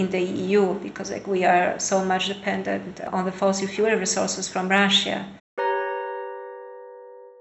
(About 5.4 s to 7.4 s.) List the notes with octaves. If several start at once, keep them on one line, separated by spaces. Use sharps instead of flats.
G4 B4 C#5 A#5 A#6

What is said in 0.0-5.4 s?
in the EU, because like we are so much dependent on the fossil fuel resources from Russia.